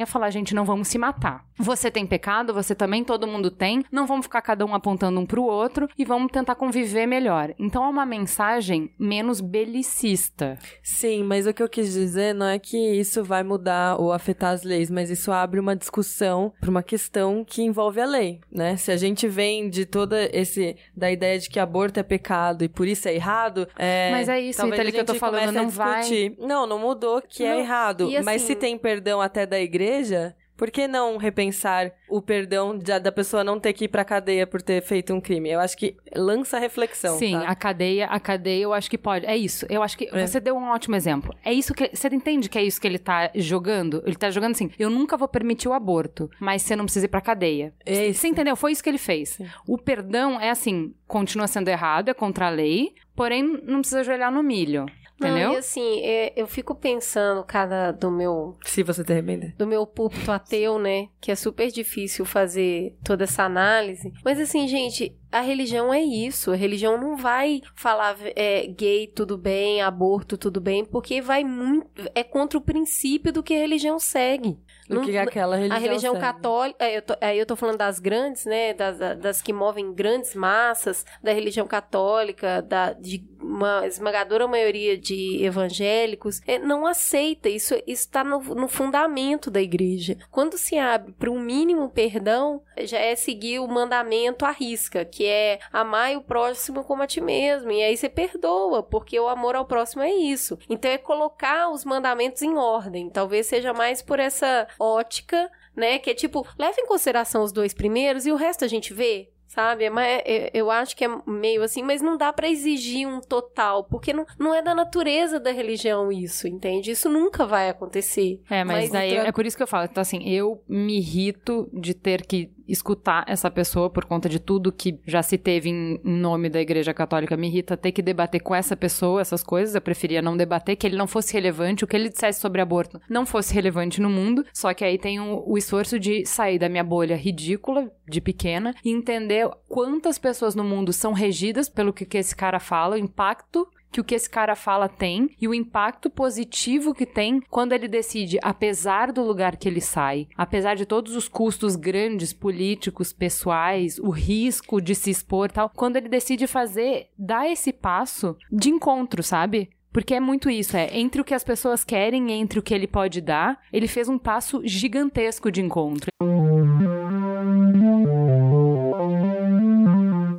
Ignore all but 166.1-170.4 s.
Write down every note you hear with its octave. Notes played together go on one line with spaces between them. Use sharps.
F3
D#3
D3
G3
F3
G3
G3
A3
D3
C3
D3
C3
G3
F3
G3
A3
F3
G3
F3